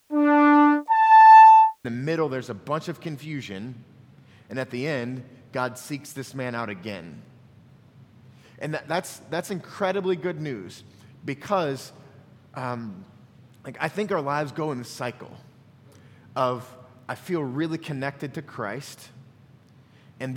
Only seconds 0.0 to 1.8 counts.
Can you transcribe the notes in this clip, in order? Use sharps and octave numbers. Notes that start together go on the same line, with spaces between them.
D4
A5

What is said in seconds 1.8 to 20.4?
the middle, there's a bunch of confusion, and at the end, God seeks this man out again. And that, that's, that's incredibly good news because um, like, I think our lives go in this cycle of I feel really connected to Christ, and